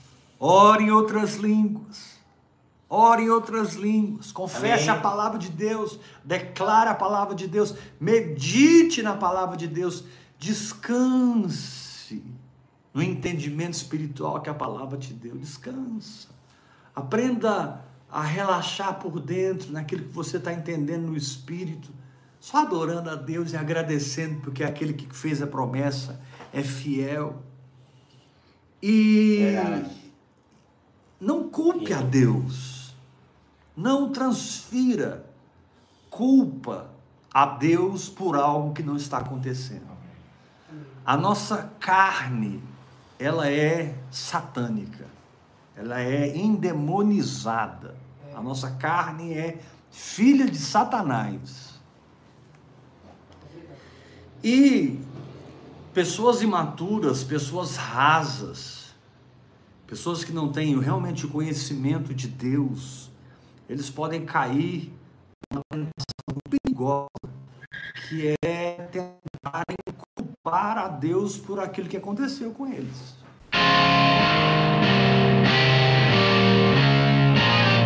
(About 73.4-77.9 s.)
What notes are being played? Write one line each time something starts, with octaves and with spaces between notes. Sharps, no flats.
C#3 F3 G#3 F4
D#3 G#3
C3 G3 A#3
C3 D#3 G#3 G4
A#2 G3 A#3
C#3 G#3
A#2 F3 G#3 A#4
G#4
G4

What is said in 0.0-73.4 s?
Ore em outras línguas. Ore em outras línguas. Confesse Amém. a palavra de Deus. Declare a palavra de Deus. Medite na palavra de Deus. Descanse no entendimento espiritual que a palavra te deu. Descansa. Aprenda a relaxar por dentro naquilo que você está entendendo no espírito. Só adorando a Deus e agradecendo, porque aquele que fez a promessa é fiel. E verdade. não culpe a Deus. Não transfira culpa a Deus por algo que não está acontecendo. A nossa carne, ela é satânica. Ela é endemonizada. A nossa carne é filha de Satanás. E pessoas imaturas, pessoas rasas, pessoas que não têm realmente o conhecimento de Deus, eles podem cair numa tentação perigosa, que é tentarem culpar a Deus por aquilo que aconteceu com eles.